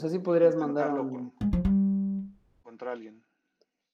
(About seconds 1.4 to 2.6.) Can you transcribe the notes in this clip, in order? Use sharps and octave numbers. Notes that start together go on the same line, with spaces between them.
G#3
F3
G3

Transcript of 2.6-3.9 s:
contra alguien.